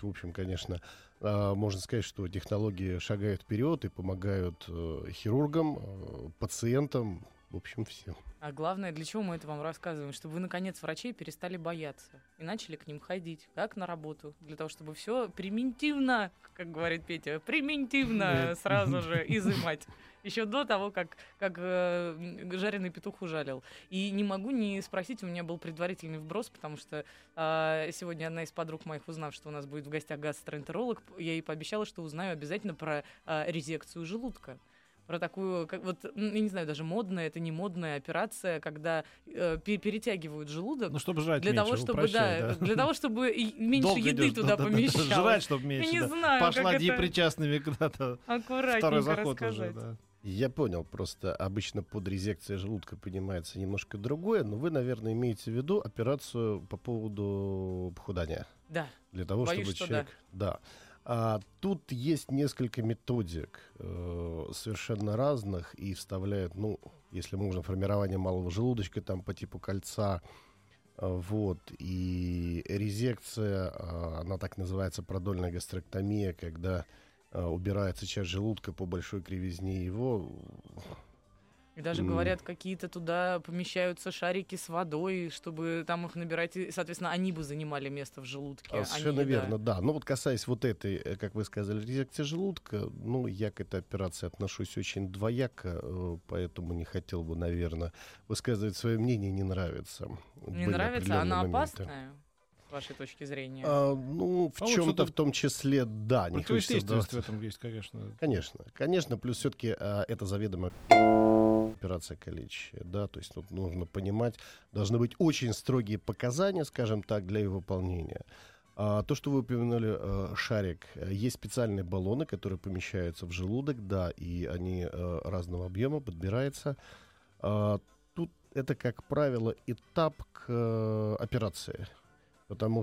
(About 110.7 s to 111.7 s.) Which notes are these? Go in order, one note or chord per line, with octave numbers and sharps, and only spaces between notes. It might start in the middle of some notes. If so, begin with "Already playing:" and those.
A2 F5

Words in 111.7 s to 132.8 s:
операция калечия, да, то есть тут нужно понимать, должны быть очень строгие показания, скажем так, для ее выполнения. А, то, что вы упомянули, э, шарик, есть специальные баллоны, которые помещаются в желудок, да, и они э, разного объема, подбирается. А, тут это, как правило, этап к э, операции. Потому